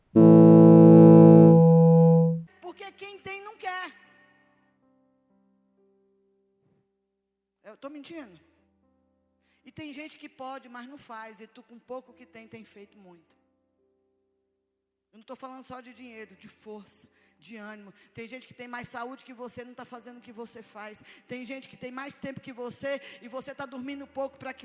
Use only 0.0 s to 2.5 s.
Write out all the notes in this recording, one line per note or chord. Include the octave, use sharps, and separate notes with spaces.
A2 E3